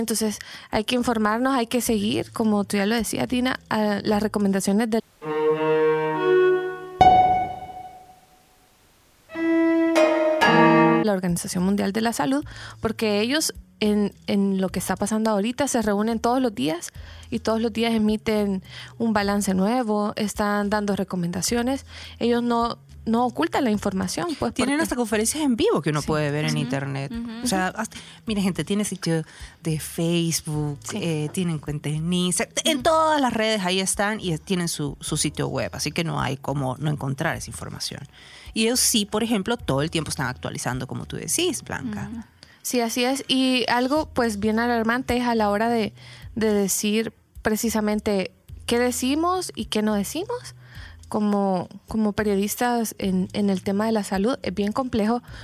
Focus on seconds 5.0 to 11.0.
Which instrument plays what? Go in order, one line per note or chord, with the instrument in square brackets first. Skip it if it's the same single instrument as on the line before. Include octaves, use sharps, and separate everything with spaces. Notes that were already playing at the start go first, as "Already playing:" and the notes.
[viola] D#3
D#3
F#4
[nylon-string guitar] F#5
[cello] E4
[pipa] D#4 F4 D#5
[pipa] D#3 G#4 A#5 [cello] E3 A#3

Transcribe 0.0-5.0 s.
Entonces hay que informarnos, hay que seguir, como tú ya lo decías, Tina, las recomendaciones de